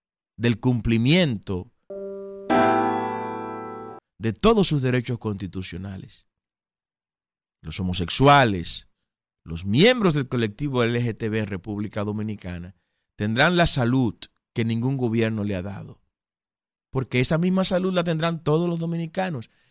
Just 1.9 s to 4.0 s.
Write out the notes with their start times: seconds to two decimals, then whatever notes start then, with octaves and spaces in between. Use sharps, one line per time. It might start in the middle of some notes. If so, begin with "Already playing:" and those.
Already playing: G3
2.50 A2 F#3 B3 E4 G4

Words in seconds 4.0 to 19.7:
de todos sus derechos constitucionales. Los homosexuales, los miembros del colectivo LGTB en República Dominicana tendrán la salud que ningún gobierno le ha dado. Porque esa misma salud la tendrán todos los dominicanos.